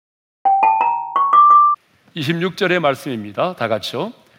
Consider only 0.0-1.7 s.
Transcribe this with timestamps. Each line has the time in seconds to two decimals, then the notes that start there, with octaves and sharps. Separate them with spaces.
0.45 G5
0.63 A5
0.81 A#5
1.16 C#6
1.33 D6
1.50 D6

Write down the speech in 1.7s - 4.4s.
26절의 말씀입니다. 다 같이요.